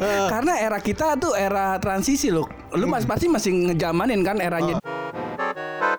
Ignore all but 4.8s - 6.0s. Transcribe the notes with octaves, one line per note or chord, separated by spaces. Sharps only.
C#3 E3 A#4
D#2 G#2 B2 F3
F#3 C4 G#4 A4 C#5 D5
D#3 F#4 C#5
G3 D#4 F4 A4 B4 C5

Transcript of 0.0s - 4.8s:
Eh. Karena era kita tuh era transisi loh. Lu mas pasti masih ngejamanin kan eranya Eh.